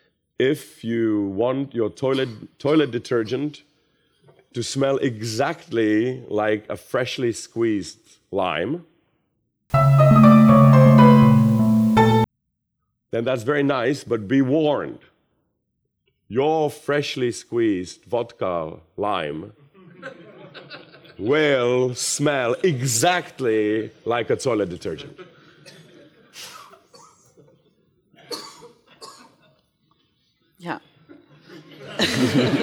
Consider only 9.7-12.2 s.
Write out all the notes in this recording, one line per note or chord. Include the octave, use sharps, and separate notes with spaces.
C#3 E5 E6
D#5 D#6
A3 D#6
D5 D6
C#3 C#5 C#6
C5 C6
A3
B4 B5
A#2
A3
A#2 A4 A5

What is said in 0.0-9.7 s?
if you want your toilet, toilet detergent to smell exactly like a freshly squeezed lime,